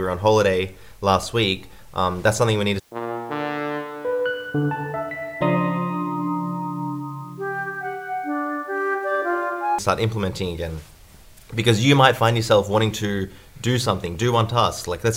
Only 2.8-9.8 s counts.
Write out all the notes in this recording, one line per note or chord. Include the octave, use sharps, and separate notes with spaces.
A#2
D3
B4
F#6
D3
A5
E5
B6
C#3 F3 D4 A#5 C6 D#6
G4
F#5
D4
G4
D5
F4
G#5